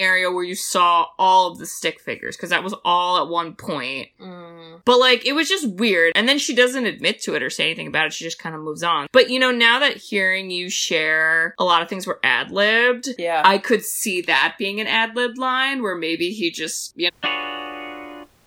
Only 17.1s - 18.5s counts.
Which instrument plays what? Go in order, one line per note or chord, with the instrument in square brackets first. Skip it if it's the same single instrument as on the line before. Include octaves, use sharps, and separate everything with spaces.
[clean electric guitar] D4 F4 F#4 G#4 B4 C#5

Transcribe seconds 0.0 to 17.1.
area where you saw all of the stick figures, because that was all at one point. Mm. But like, it was just weird. And then she doesn't admit to it or say anything about it. She just kind of moves on. But you know, now that hearing you share a lot of things were ad libbed, yeah I could see that being an ad lib line where maybe he just, you